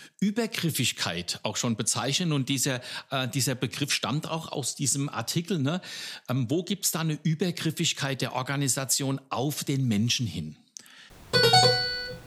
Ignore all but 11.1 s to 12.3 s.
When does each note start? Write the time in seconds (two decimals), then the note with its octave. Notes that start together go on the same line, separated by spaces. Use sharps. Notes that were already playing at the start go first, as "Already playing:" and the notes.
11.34 B4
11.43 A#4
11.53 F#5
11.63 B4